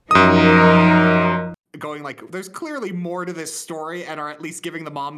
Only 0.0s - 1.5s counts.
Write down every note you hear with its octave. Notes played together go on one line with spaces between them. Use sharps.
F#2 F3 D#4 A#4 D#6